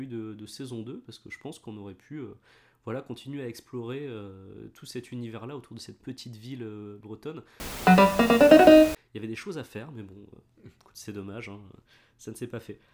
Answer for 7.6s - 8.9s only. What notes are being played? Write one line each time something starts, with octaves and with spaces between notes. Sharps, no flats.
F#3
G3
A#3
A#3
D4
D#4
F#4
D#4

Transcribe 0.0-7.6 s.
eu de, de saison 2 parce que je pense qu'on aurait pu. Voilà, continuer à explorer euh, tout cet univers-là autour de cette petite ville euh, bretonne.